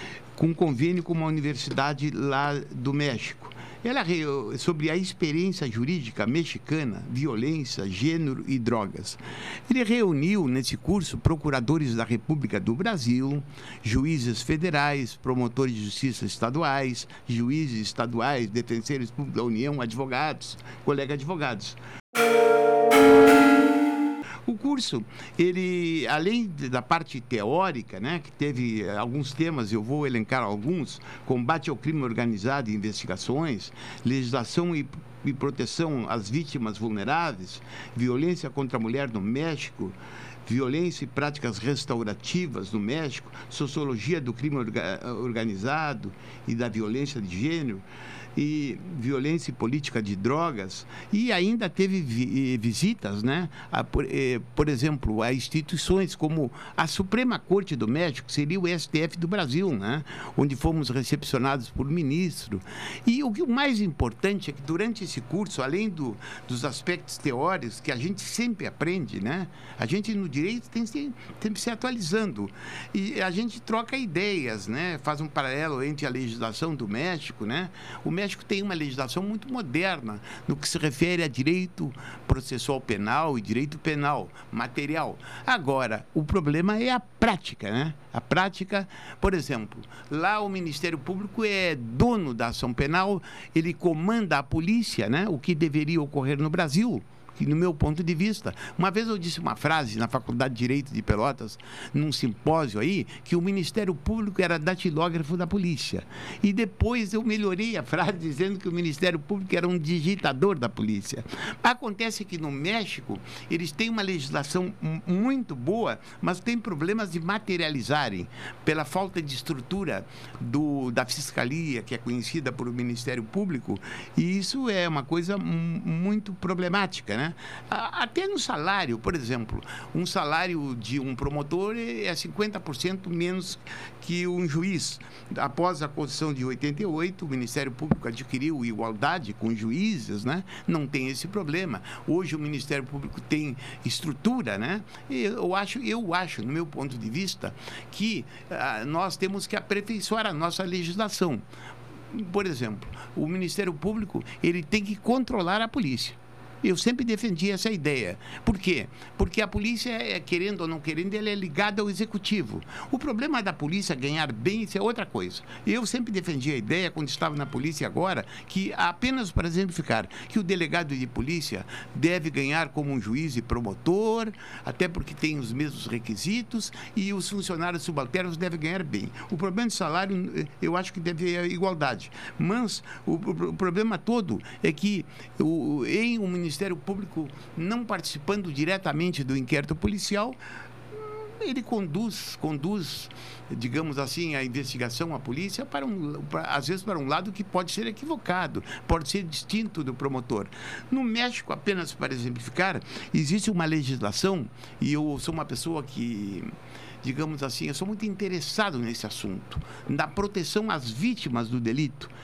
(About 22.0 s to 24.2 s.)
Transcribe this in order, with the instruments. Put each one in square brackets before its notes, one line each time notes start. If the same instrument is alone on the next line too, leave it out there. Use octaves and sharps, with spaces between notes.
[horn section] D3 A#3 [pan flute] A#4
[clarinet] C#4 [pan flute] A4
[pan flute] D4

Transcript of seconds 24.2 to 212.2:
O curso, ele além da parte teórica, né, que teve eh, alguns temas, eu vou elencar alguns, combate ao crime organizado e investigações, legislação e e proteção às vítimas vulneráveis, violência contra a mulher no México, violência e práticas restaurativas no México, sociologia do crime orga- organizado e da violência de gênero, e violência e política de drogas, e ainda teve vi- visitas, né, a, por, eh, por exemplo, a instituições como a Suprema Corte do México, seria o STF do Brasil, né, onde fomos recepcionados por ministro. E o que o mais importante é que durante esse curso, além do, dos aspectos teóricos que a gente sempre aprende, né, a gente no direito tem, que- tem que se atualizando e a gente troca ideias, né, faz um paralelo entre a legislação do México, né, o México tem uma legislação muito moderna no que se refere a direito processual penal e direito penal material. Agora, o problema é a prática, né? A prática, por exemplo, lá o Ministério Público é dono da ação penal, ele comanda a polícia, né? O que deveria ocorrer no Brasil. Que, no meu ponto de vista, uma vez eu disse uma frase na Faculdade de Direito de Pelotas, num simpósio aí, que o Ministério Público era datilógrafo da polícia. E depois eu melhorei a frase dizendo que o Ministério Público era um digitador da polícia. Acontece que no México eles têm uma legislação mu- muito boa, mas tem problemas de materializarem pela falta de estrutura do, da fiscalia, que é conhecida por o Ministério Público, e isso é uma coisa mu- muito problemática, né? A- Até no salário, por exemplo, um salário de um promotor é 50% menos que um juiz. Após a Constituição de 88, o Ministério Público adquiriu igualdade com juízes, né? Não tem esse problema. Hoje o Ministério Público tem estrutura, né? Eu acho, eu acho, no meu ponto de vista, que ah, nós temos que aperfeiçoar a nossa legislação. Por exemplo, o Ministério Público ele tem que controlar a polícia. Eu sempre defendi essa ideia. Por quê? Porque a polícia, é, querendo ou não querendo, ela é ligada ao executivo. O problema da polícia ganhar bem, isso é outra coisa. Eu sempre defendi a ideia, quando estava na polícia agora, que apenas para exemplificar, que o delegado de polícia deve ganhar como um juiz e promotor, até porque tem os mesmos requisitos, e os funcionários subalternos devem ganhar bem. O problema de salário, eh, eu acho que deve haver igualdade. Mas o, o, o problema todo é que o, em um Ministério Público não participando diretamente do inquérito policial, ele conduz, conduz, digamos assim, a investigação, a polícia, para um, para, às vezes para um lado que pode ser equivocado, pode ser distinto do promotor. No México, apenas para exemplificar, existe uma legislação, e eu sou uma pessoa que digamos assim, eu sou muito interessado nesse assunto, na proteção às vítimas do delito.